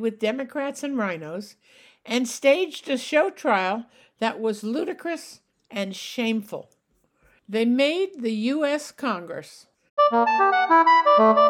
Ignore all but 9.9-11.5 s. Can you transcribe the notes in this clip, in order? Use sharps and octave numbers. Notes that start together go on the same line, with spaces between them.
D5
A#3
A5
G4
F#5
E4
B5
D5
A3
D5